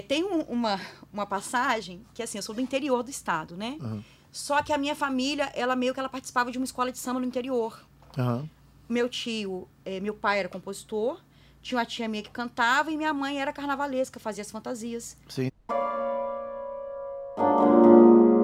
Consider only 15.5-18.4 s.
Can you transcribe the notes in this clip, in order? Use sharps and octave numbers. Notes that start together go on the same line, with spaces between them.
B4 C#5 D5 F5
G#2 F#3 A#3 D4
A#2 D3 G#3
G#2 C#3